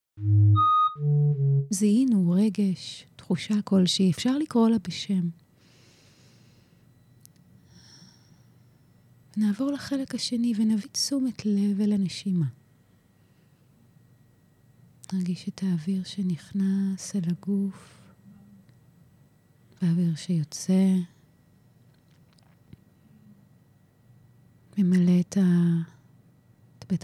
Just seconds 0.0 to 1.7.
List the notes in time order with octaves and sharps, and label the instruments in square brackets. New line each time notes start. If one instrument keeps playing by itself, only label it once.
[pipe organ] G#2
D#6
D3
C#3